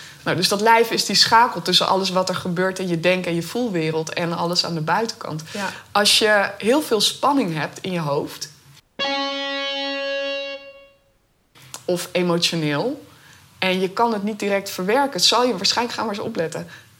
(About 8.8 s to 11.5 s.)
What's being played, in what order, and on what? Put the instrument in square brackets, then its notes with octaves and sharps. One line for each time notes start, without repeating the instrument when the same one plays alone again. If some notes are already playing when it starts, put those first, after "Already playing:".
[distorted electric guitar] C#5 G#5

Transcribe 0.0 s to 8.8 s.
Nou, dus dat lijf is die schakel tussen alles wat er gebeurt in je denk- en je voelwereld en alles aan de buitenkant. Ja. Als je heel veel spanning hebt in je hoofd,